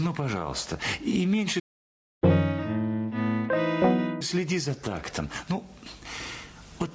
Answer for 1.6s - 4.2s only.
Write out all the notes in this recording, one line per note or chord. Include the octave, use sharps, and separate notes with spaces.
F#2 D#3 F3 C#4 D#4
A2
A2 B3
E3 D#4 B4 C5 D#5
F#3 B3